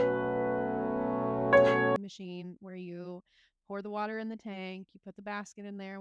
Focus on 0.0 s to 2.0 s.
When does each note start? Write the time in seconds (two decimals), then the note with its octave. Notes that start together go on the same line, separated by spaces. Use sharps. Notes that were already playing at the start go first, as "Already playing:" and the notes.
Already playing: B2 F#3 A3 C#4 B4
1.53 C#5